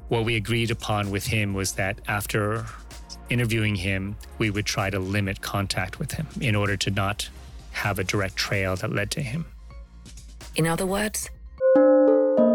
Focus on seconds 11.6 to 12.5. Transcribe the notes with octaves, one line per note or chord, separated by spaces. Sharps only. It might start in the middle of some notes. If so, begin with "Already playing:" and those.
Already playing: C5
D4
A4
A#3 D#5